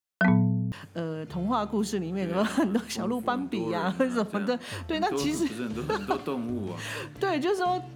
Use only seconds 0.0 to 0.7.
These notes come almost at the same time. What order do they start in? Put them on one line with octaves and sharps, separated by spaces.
F#3 B3 A#2